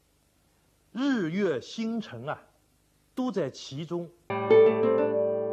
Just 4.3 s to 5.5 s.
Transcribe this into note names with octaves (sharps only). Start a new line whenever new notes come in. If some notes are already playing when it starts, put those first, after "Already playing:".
Already playing: A2 G3
A4
A3
C4
D4